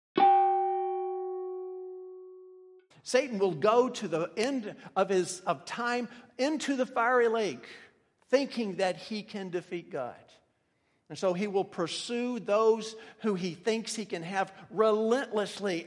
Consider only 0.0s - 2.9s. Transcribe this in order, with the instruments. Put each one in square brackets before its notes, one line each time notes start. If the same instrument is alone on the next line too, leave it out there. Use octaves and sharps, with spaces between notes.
[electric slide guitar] F#4 G5